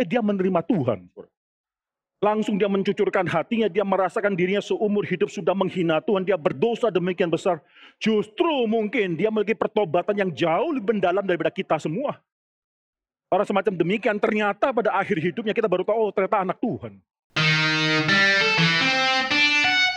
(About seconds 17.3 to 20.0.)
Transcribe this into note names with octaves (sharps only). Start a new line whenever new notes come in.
D#3
G3
A4
E3
C4
D4
F#5